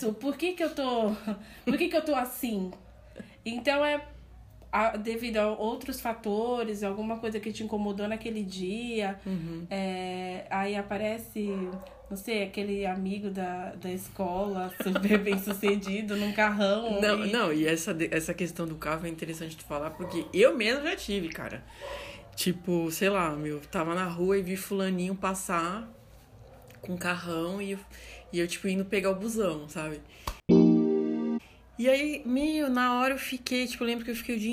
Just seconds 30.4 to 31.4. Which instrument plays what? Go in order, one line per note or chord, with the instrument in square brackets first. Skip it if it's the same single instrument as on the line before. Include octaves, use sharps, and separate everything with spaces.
[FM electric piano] F3 A#3 D#4 G4